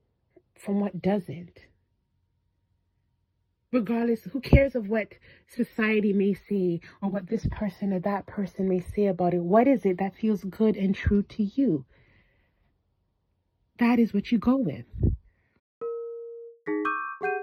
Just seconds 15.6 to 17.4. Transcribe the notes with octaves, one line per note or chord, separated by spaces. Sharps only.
A#4
D#4 G#4 A#6 B6
C#6 D6 E6 G6 D#7
G4 G#4 F#5 G6 D#7